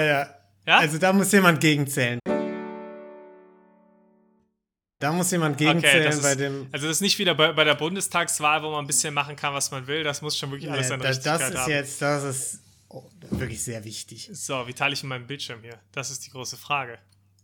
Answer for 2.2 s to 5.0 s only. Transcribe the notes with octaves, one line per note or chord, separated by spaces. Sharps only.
F#3 A3 D4 A4